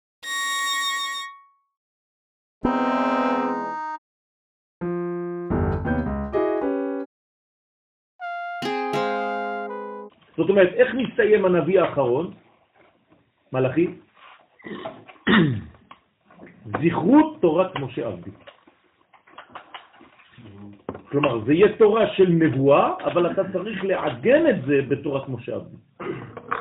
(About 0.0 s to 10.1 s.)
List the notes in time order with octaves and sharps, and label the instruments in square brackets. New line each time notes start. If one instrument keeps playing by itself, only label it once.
[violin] C#6 A#6
[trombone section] E2 G#3 [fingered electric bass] B3 [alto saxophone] C4 [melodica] D#4
[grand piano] F3
G1 E2 G3
D#2 C3 B3 C#5 G6
C#2
E4 F#4 G#4 D#5 D6
C#4 G4 B4
[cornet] F5
[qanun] C4 G#4
[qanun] G#3 C5 [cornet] F5
[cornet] B4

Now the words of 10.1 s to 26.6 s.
זאת אומרת, איך מסתיים הנביא האחרון? מלאכי? זכרות תורת משה עבדי. כלומר, זה יהיה תורה של נבואה, אבל אתה צריך לעגן את זה בתורת משה עבדי.